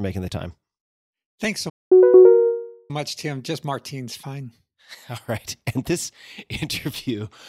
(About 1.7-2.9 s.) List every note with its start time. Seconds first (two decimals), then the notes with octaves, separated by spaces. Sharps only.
1.91 F#4
2.03 B4
2.14 F#4
2.25 A#4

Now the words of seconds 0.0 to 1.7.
making the time. Thanks so